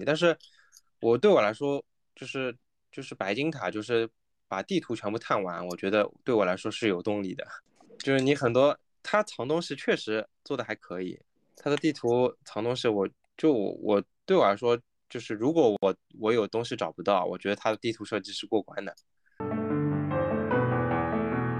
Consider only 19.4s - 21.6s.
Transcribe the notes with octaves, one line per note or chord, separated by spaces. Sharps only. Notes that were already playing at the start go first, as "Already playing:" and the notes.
Already playing: G2 B2 A4
A3
D3
G2
E2 C5
A3
B2 B4
E2
E2
A3
B2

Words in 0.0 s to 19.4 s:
但是我对我来说就是就是白金塔就是。把地图全部探完，我觉得对我来说是有动力的。就是你很多，它藏东西确实做的还可以。它的地图藏东西，我就我对我来说，就是如果我我有东西找不到，我觉得它的地图设计是过关的。